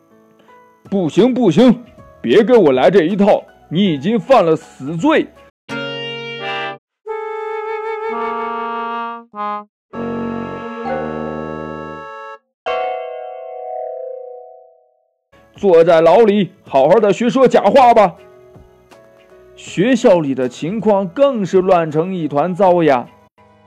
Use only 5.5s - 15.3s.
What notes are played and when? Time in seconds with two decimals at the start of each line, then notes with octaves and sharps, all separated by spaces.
5.69 C#3 A#3 A#4 F5
6.40 D4 E4 G4
7.05 G#4 A4
8.12 A#3
9.36 G#3
9.93 F#1 A#3 G#4 A4 C#5
10.85 D#2 C5 F#5 G5
12.66 B4 C5 D#5 E5 F#5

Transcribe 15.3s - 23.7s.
坐在牢里，好好的学说假话吧。学校里的情况更是乱成一团糟呀。